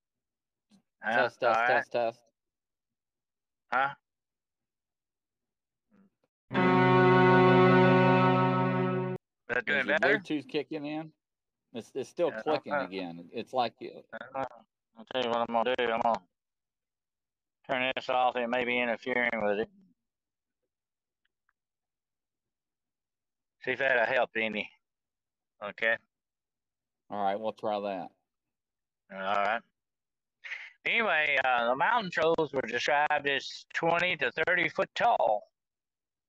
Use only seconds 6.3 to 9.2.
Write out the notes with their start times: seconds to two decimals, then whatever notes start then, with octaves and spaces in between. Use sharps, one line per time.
6.51 C3 F#3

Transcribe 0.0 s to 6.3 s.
Uh, test, test, right. test, test. Huh? Is